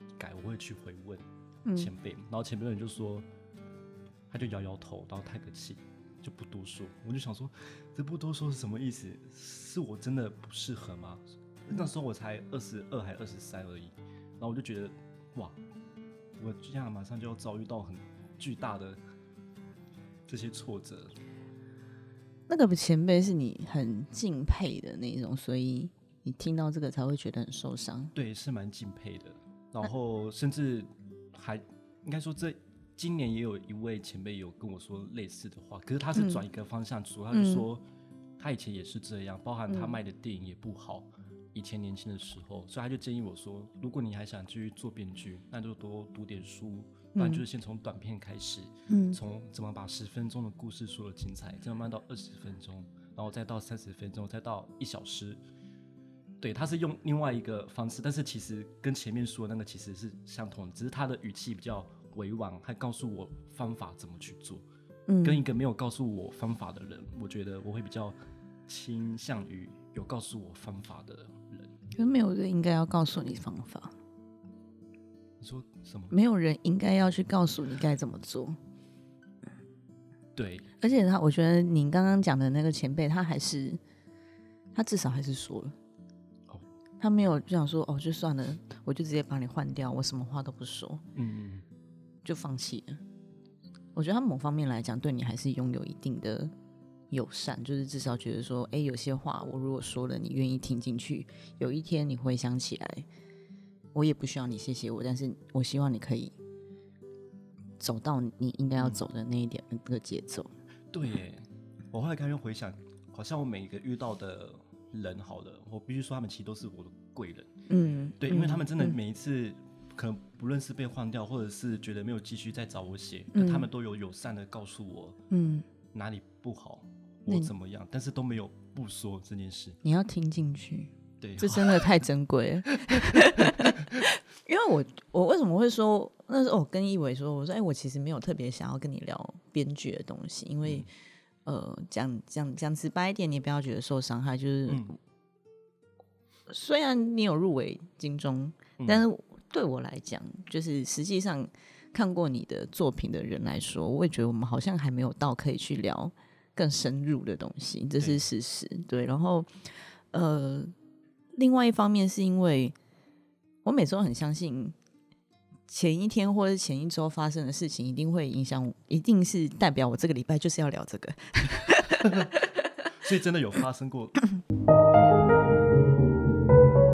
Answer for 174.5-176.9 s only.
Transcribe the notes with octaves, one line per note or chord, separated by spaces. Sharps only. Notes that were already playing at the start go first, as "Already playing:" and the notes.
Already playing: G#1
D#3 D#5
G#2 F5
G#4
G#1
A#4
F1
C#3
D#2
F1
C#2 B4
F#3 C#5